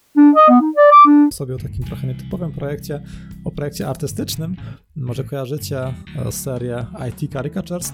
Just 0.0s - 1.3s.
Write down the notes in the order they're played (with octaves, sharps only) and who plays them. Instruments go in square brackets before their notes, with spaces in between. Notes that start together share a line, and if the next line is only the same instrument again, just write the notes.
[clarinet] D4
D#5
B3
D#4
D5
D6
D4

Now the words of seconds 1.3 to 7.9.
sobie o takim trochę nietypowym projekcie, o projekcie artystycznym. Może kojarzycie e, serię IT Caricatures